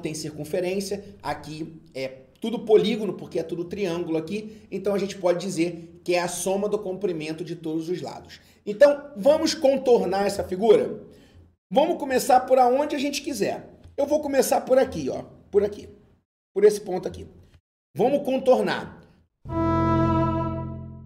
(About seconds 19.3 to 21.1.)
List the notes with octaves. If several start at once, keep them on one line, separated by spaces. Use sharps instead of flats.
F1 E4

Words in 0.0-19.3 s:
tem circunferência, aqui é tudo polígono, porque é tudo triângulo aqui, então a gente pode dizer que é a soma do comprimento de todos os lados. Então, vamos contornar essa figura? Vamos começar por aonde a gente quiser. Eu vou começar por aqui, ó, por aqui, por esse ponto aqui. Vamos contornar.